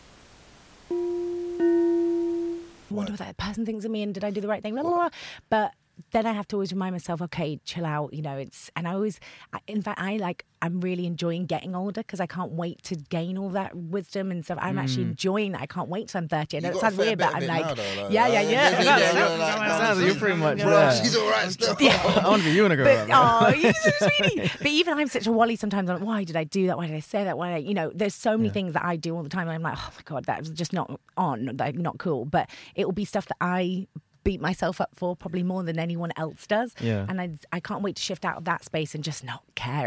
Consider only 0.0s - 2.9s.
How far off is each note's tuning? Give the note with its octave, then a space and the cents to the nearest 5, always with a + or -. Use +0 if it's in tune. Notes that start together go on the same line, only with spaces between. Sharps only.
F4 +0
F4 -45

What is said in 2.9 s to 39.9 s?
wonder Right. what that person thinks of me and did I do the right thing, blah, blah, blah. But then I have to always remind myself, okay, chill out. You know, it's and I always, in fact, I like I'm really enjoying getting older because I can't wait to gain all that wisdom and stuff. I'm actually enjoying that. I can't wait till I'm 30. I know it sounds weird, but I'm like, though, like, yeah, yeah, yeah. yeah, yeah, yeah, like, sounds like you're pretty much. Bro, yeah. she's all right still. I want to be you when I grow But oh, you're so sweetie. But even I'm such a wally sometimes. I'm like, why did I do that? Why did I say that? Why did I, you know? There's so many things that I do all the time. And I'm like, oh my god, that was just not on, like not cool. But it will be stuff that I beat myself up for probably more than anyone else does. Yeah. And I, I can't wait to shift out of that space and just not care